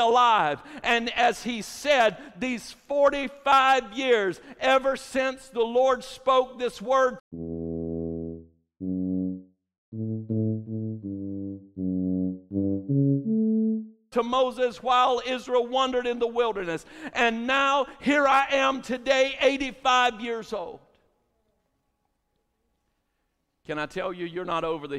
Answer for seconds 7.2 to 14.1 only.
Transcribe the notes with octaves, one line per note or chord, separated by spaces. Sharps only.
E2
F#2
A2
A2
A2
G2
F#2
G2
C#3
A3